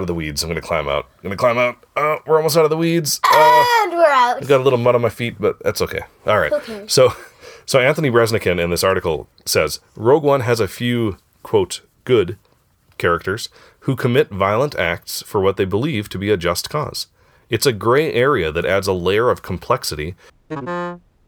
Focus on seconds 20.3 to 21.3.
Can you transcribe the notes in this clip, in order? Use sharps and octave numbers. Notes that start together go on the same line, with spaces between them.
D#3
C#3
B2
F3